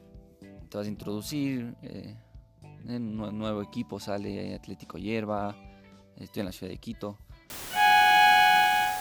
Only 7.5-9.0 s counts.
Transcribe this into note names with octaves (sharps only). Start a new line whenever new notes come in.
F#5 G#5